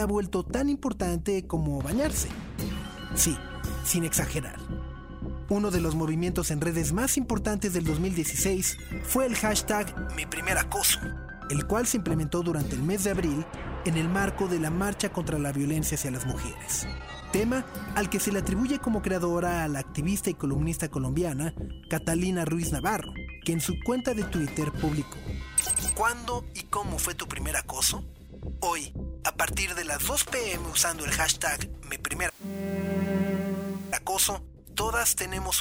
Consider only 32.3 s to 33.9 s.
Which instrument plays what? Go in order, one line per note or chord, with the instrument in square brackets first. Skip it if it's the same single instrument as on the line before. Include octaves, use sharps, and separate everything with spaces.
[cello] F2 G3